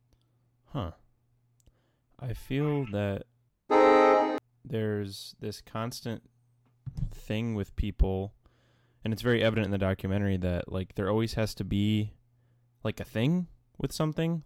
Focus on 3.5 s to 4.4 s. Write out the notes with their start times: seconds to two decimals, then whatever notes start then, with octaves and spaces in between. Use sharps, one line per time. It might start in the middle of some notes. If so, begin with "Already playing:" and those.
3.71 C4 D#4 G#4 A4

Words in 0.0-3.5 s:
Huh. I feel that